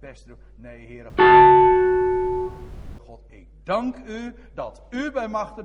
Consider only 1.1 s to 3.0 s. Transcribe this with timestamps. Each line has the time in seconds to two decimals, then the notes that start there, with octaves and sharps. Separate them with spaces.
1.19 F#4 A5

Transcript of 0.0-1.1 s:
best doen. Nee, Heere